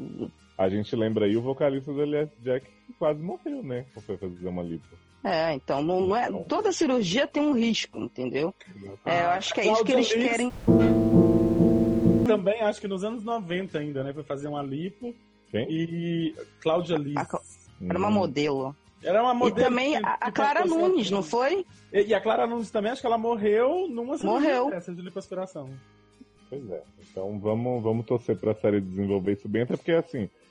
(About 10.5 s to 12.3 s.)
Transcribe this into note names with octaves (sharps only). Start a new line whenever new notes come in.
A2 F3 A#3
A2 F3 A#3
A2 F3 A#3
A2 F3 A#3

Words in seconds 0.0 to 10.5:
A gente lembra aí o vocalista do LS Jack que quase morreu, né? Quando foi fazer uma lipo. É, então não, não é. Toda cirurgia tem um risco, entendeu? É, eu acho que é isso que eles Liz querem.